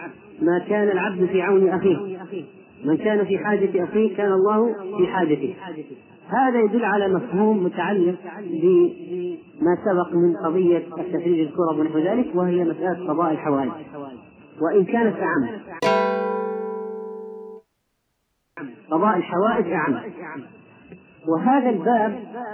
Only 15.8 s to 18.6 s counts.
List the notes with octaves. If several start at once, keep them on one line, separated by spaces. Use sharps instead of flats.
G3 A3 B4